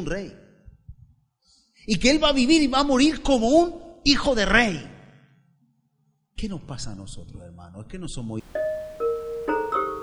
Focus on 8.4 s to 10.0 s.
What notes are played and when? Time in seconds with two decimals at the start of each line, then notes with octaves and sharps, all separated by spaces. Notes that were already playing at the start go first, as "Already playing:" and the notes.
8.55 D#5
9.00 A#4
9.48 D#4 G#4 A4 C5 A#5
9.72 G4 C5 C#6 D#6 E6